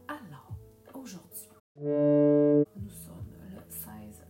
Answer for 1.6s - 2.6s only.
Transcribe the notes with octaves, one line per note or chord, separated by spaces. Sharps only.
D3